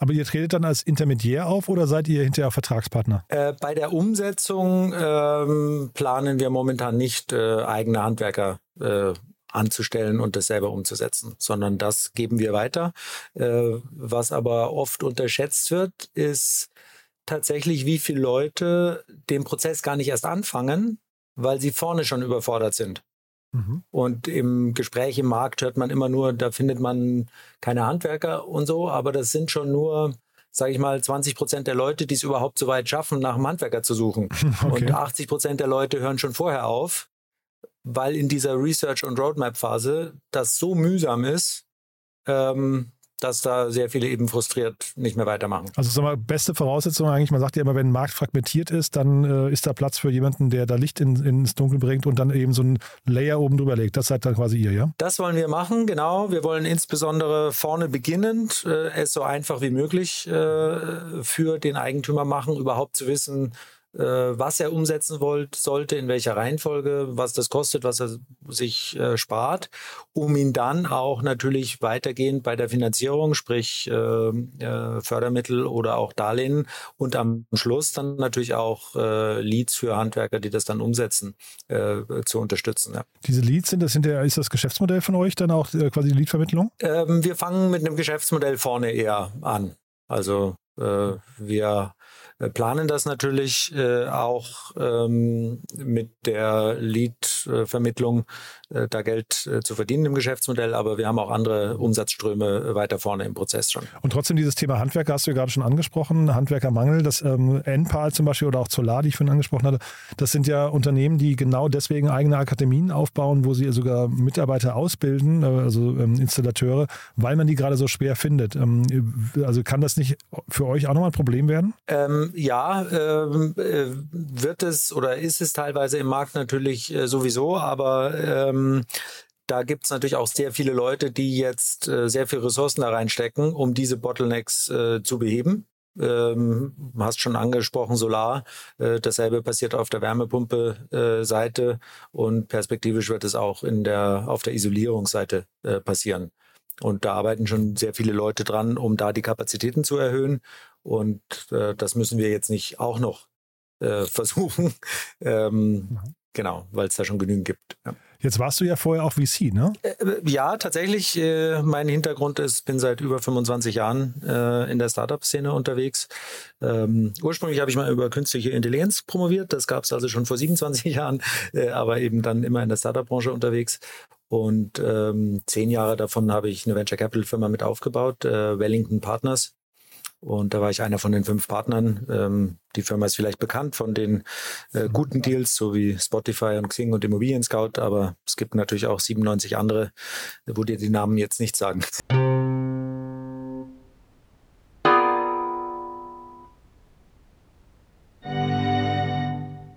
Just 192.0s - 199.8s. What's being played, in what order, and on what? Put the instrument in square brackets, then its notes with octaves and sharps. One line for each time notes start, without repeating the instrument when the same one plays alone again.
[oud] C3 G4
[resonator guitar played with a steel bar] B3 C4 F4 G#4 A#4 D5
[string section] G#1 D3 G3 B3 F#5 A#6